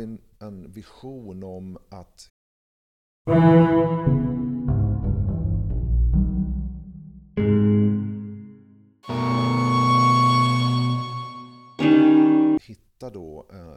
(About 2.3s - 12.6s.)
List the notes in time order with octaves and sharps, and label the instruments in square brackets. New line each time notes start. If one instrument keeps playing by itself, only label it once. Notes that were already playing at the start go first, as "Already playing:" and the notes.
[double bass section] E3
[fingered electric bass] C#3 B3
C2 G#2
F1 C#2 G2
G1 E2
A#1
B1 D#3 F#3 G3
[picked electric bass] G#2 C3 G#3
[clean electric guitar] B2 A3 A#4 [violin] C#6
[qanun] D#3 G3 C#4 C#6